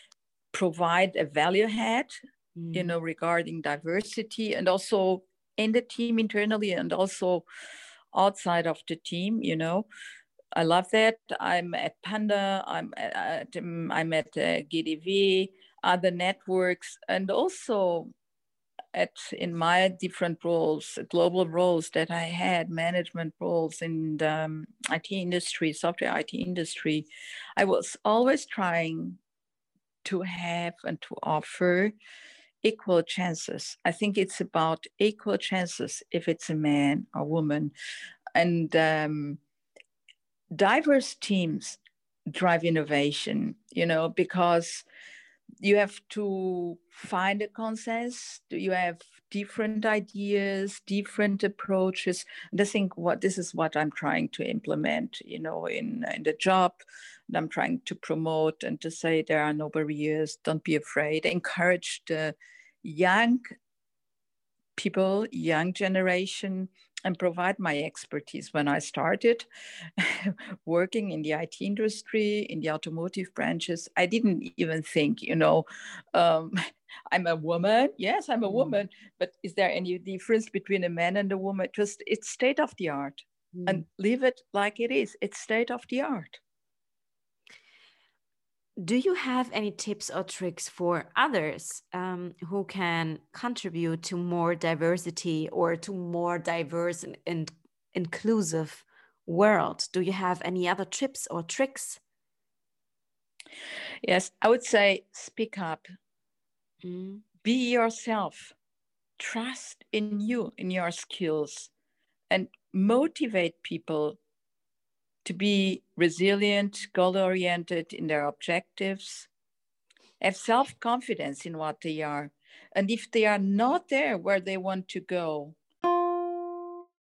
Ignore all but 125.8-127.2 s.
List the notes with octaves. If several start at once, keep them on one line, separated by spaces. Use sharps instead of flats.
F4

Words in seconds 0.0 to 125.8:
provide a value add, mm. you know, regarding diversity, and also in the team internally, and also outside of the team, you know. I love that. I'm at Panda. I'm at, I'm at uh, GDV, other networks, and also at in my different roles, global roles that I had, management roles in the um, IT industry, software IT industry. I was always trying to have and to offer equal chances. I think it's about equal chances if it's a man or woman, and um, diverse teams drive innovation, you know, because you have to find a consensus. You have different ideas different approaches? And i think what this is what i'm trying to implement you know in in the job. And i'm trying to promote and to say there are no barriers. Don't be afraid. Encourage the young people young generation and provide my expertise. When I started working in the IT industry, in the automotive branches, I didn't even think, you know, um, I'm a woman. Yes, I'm a mm. woman. But is there any difference between a man and a woman? Just it's state of the art, mm. and leave it like it is. It's state of the art. Do you have any tips or tricks for others um, who can contribute to more diversity or to more diverse and, and inclusive world? Do you have any other tips or tricks? Yes, I would say speak up. Mm. Be yourself. Trust in you, in your skills, and motivate people to be resilient, goal oriented in their objectives, have self confidence in what they are. And if they are not there where they want to go,